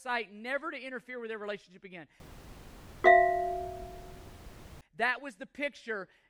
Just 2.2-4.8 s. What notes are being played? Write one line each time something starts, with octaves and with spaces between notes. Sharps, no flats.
F#4 E5 F5